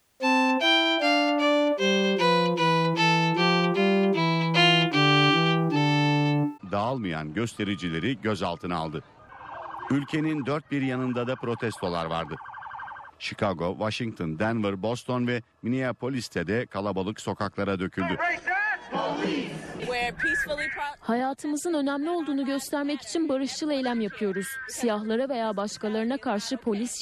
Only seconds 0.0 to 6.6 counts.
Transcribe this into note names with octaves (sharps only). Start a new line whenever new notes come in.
C4 A5
E4 G5
D4 F5
D5
G3 C5
F3 B4
E3 B4
E3 A4
F3 G4
G3 F4
E3 E4
F4
D3 G4
E3
D3 A4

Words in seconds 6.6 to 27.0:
dağılmayan göstericileri gözaltına aldı. Ülkenin dört bir yanında da protestolar vardı. Chicago, Washington, Denver, Boston ve Minneapolis'te de kalabalık sokaklara döküldü. Hayatımızın önemli olduğunu göstermek için barışçıl eylem yapıyoruz. Siyahlara veya başkalarına karşı polis